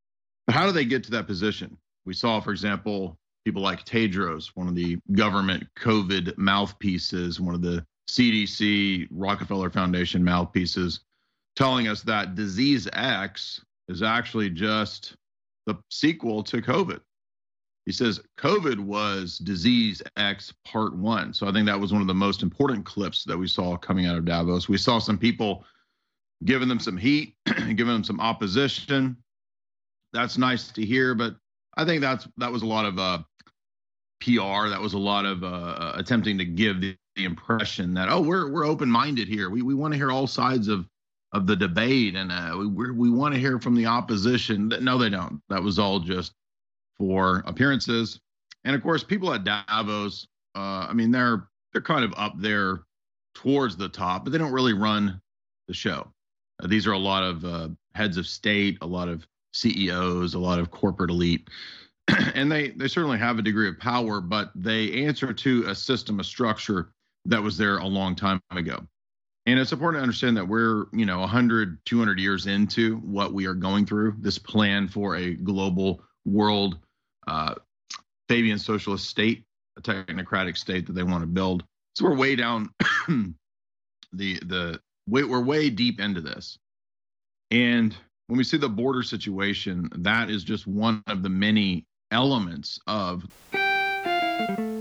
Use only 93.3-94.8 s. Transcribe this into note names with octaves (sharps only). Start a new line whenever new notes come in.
G4 G5
F4 F5
E4
A3
G3
A3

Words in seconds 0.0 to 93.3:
But how do they get to that position? We saw, for example, people like Tedros, one of the government COVID mouthpieces, one of the CDC, Rockefeller Foundation mouthpieces, telling us that disease X is actually just the sequel to COVID. He says COVID was disease X part one. So I think that was one of the most important clips that we saw coming out of Davos. We saw some people giving them some heat, giving them some opposition, that's nice to hear. But I think that's that was a lot of uh, PR. That was a lot of uh, uh, attempting to give the, the impression that oh we're we're open minded here. We we want to hear all sides of of the debate and uh, we we want to hear from the opposition. No, they don't. That was all just for appearances. And of course, people at Davos. Uh, I mean, they're they're kind of up there towards the top, but they don't really run the show. Uh, these are a lot of uh, heads of state, a lot of CEOs, a lot of corporate elite. and they they certainly have a degree of power, but they answer to a system, a structure that was there a long time ago. And it's important to understand that we're, you know, 100, 200 years into what we are going through, this plan for a global world uh, Fabian socialist state, a technocratic state that they want to build. So we're way down the the we're way deep into this. And when we see the border situation, that is just one of the many elements of